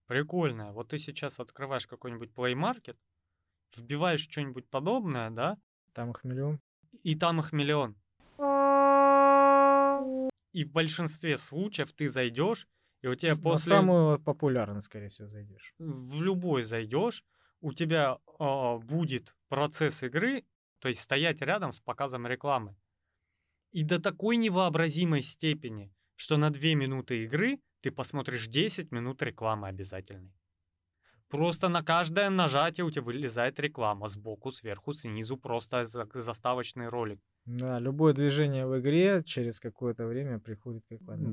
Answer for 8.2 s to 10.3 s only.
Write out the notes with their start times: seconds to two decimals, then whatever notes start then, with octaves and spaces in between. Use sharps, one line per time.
8.41 C#4
9.96 C4